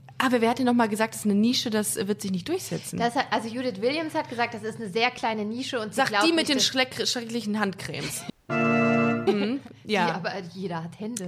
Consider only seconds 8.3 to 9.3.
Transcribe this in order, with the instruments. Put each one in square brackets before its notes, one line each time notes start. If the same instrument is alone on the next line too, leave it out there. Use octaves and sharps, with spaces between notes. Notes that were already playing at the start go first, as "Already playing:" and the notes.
[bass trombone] A#2 [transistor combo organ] D3 F4 [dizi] E5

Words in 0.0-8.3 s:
Aber wer hat denn nochmal gesagt, das ist eine Nische, das wird sich nicht durchsetzen? Das hat, also Judith Williams hat gesagt, das ist eine sehr kleine Nische und sie Sagt die mit den schrecklichen Handcremes.